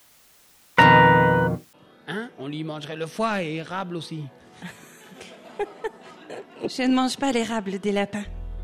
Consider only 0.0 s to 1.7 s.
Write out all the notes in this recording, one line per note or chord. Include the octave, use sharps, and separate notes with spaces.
F2 B2 D#3 B4 A#5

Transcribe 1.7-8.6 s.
Hein? On lui mangerait le foie et érable aussi. Je ne mange pas l'érable des lapins.